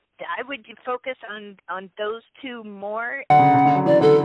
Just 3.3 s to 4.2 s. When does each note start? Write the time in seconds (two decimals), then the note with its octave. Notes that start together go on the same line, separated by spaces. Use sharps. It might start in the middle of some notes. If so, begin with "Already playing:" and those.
Already playing: D3 F#3 F#5
3.39 C#3
3.54 C#3
3.65 D3
3.75 F#3
3.86 E3 D5
4.01 D3 A4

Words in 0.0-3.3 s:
I would focus on on those two more.